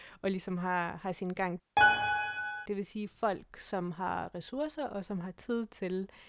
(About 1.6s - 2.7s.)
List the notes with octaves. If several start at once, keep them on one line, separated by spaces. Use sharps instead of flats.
G#5 F#6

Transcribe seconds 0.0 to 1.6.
og ligesom har, har sin gang.